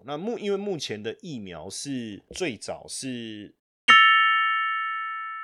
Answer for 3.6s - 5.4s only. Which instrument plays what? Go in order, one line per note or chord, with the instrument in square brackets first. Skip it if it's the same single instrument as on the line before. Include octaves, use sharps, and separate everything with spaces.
[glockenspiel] E6 A6 A#6 C#7 F7 G7